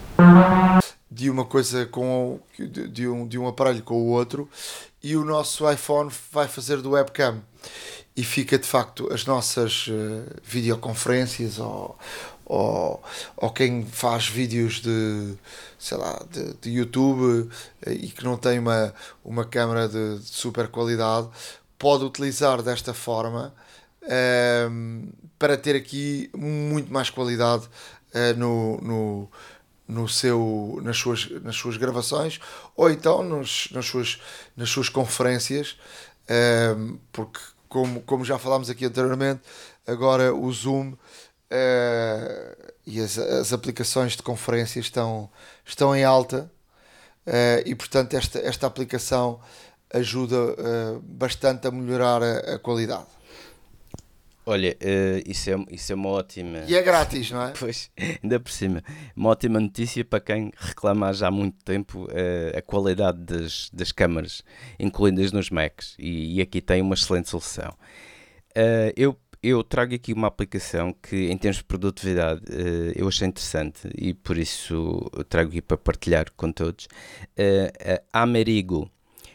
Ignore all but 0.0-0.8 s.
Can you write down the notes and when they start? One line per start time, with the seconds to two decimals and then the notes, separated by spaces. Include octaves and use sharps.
0.19 F3
0.35 F#3
0.51 F#3